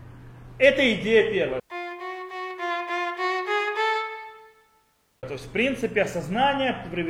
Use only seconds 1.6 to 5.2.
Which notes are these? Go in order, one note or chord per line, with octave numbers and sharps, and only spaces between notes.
F4
F#4
F#4
F4
F4
F#4
G#4
A4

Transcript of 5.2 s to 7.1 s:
То есть, в принципе, осознание